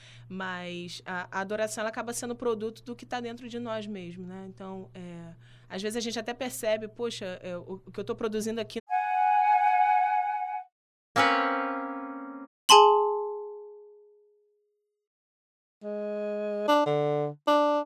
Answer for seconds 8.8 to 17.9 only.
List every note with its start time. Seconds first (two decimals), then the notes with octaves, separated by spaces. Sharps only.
8.88 F#5 G#5
11.16 A#3 C4 C#4 B4 C#5
12.69 G#4 G#5 A5 C6 F#7
15.83 G#3
16.68 D4
16.86 D3
17.47 D4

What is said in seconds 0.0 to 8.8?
Mas a, a, adoração ela acaba sendo produto do que está dentro de nós mesmo, né? Então, é, às vezes a gente até percebe, poxa, é, o, o, que eu estou produzindo aqui